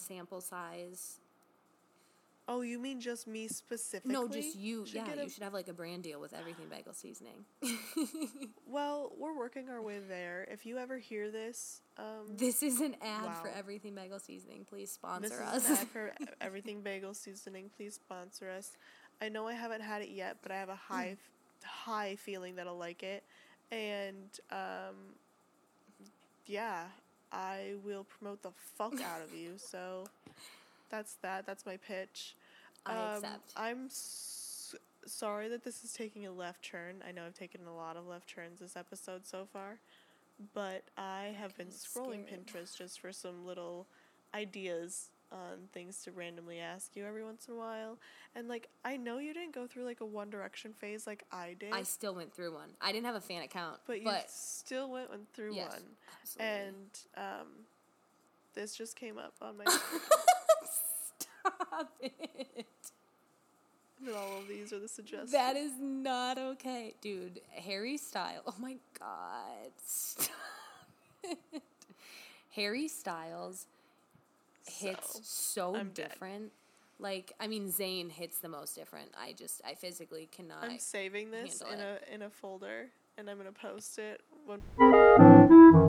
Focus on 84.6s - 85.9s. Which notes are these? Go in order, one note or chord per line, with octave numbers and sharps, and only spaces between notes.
C4 G#4 A#4 B5
G#4 A#4 D#5 F5
A2 E3 F3 C4 D4
E4
F#2 D#3 E3